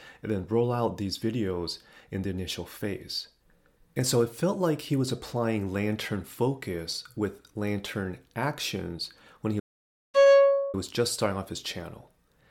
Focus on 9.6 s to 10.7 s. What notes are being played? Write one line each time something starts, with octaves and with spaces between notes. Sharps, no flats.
C#5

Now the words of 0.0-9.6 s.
and then roll out these videos in the initial phase. And so it felt like he was applying lantern focus with lantern actions when he